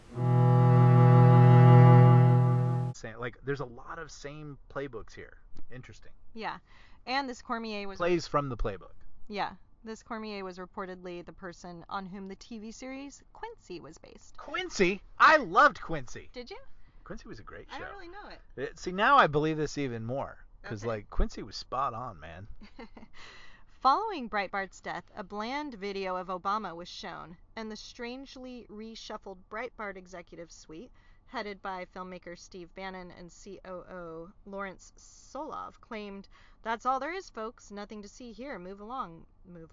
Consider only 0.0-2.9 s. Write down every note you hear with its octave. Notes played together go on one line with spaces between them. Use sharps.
B2 E3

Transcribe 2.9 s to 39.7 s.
same like there's a lot of same playbooks here. Interesting. yeah. And this Cormier was Plays from the playbook. yeah. This Cormier was reportedly the person on whom the TV series Quincy was based. Quincy, I loved Quincy. Did you? Quincy was a great show. I don't really know it. It- see, now I believe this even more because Okay. like Quincy was spot on, man. Following Breitbart's death, a bland video of Obama was shown, and the strangely reshuffled Breitbart executive suite, headed by filmmaker Steve Bannon and COO Lawrence Solov, claimed, That's all there is, folks. Nothing to see here. Move along. Move